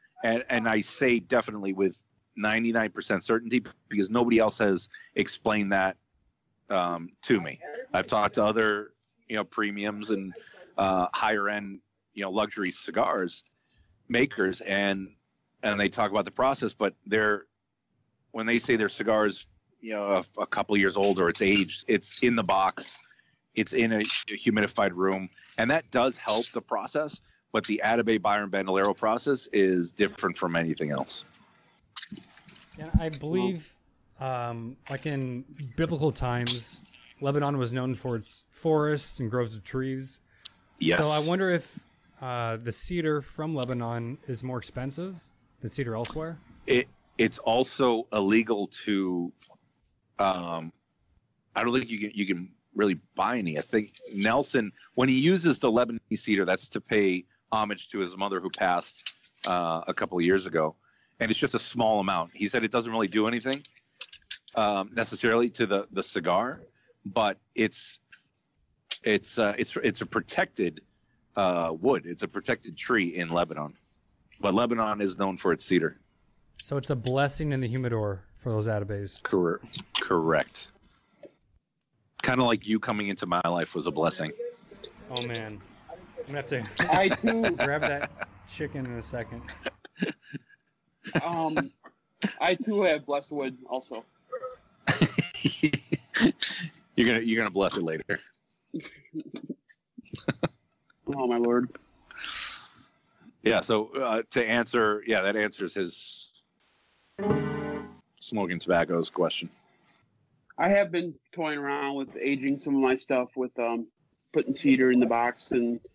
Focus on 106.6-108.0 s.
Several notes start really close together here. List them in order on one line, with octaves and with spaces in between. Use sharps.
G3 G#3 E2 D3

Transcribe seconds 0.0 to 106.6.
And and I say definitely with 99% certainty because nobody else has explained that um, to me. I've talked to other, you know, premiums and uh, higher end, you know, luxury cigars makers, and and they talk about the process, but they're when they say their cigars, you know, a, a couple years old or it's aged, it's in the box, it's in a, a humidified room, and that does help the process. But the Atabey Byron Bandolero process is different from anything else. And I believe um, like in biblical times, Lebanon was known for its forests and groves of trees. Yes. So I wonder if uh, the cedar from Lebanon is more expensive than cedar elsewhere. it it's also illegal to um i don't think you can you can really buy any i think nelson when he uses the lebanese cedar that's to pay homage to his mother who passed uh, a couple of years ago and it's just a small amount he said it doesn't really do anything um, necessarily to the the cigar but it's it's uh, it's it's a protected uh, wood it's a protected tree in lebanon but lebanon is known for its cedar So it's a blessing in the humidor for those Atabeys. Correct. Correct. Kind of like you coming into my life was a blessing. Oh man, I'm gonna have to I too, grab that chicken in a second. um, I too have blessed wood also. you're gonna you're gonna bless it later. Oh my lord. Yeah. So uh, to answer, yeah, that answers his